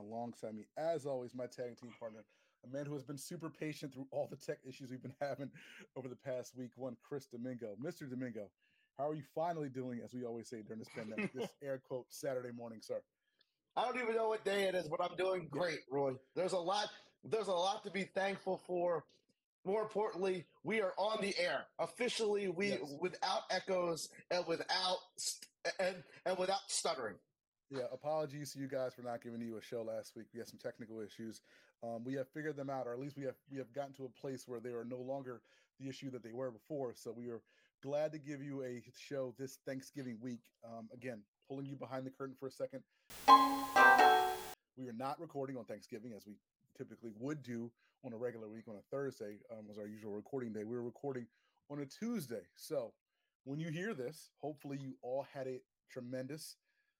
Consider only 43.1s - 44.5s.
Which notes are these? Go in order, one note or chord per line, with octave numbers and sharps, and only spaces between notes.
C#4 G#5 C6
C3 B3 C4 G4
F#4 A4 G#5